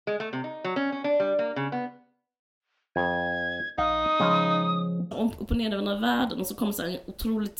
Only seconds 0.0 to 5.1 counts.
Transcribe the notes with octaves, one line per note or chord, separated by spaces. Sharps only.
G#3
A3
C3
D#4
F#3
C#4
C#4
D4
G3
A#3
C#3
B3
F2 G#6
A#1 D#4 F5 D#6
C#3 F3 G#3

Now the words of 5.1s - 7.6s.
här upp och ner världen och så kommer så här en otroligt